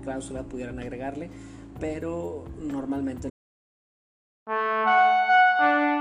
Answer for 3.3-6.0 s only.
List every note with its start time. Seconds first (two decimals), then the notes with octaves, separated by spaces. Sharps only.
4.48 A3
4.86 F#5
5.28 F#5
5.59 D4